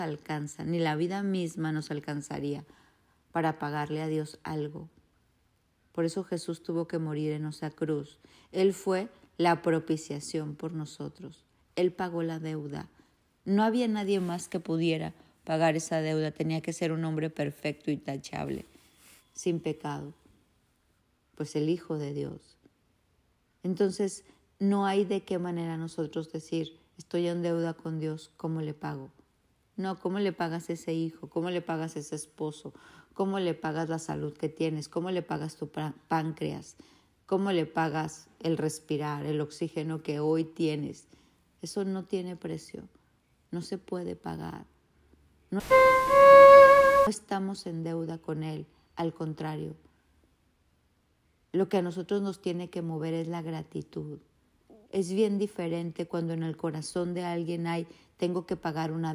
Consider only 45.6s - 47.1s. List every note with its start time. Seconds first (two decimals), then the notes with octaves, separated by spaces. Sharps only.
45.71 C5
46.12 C#5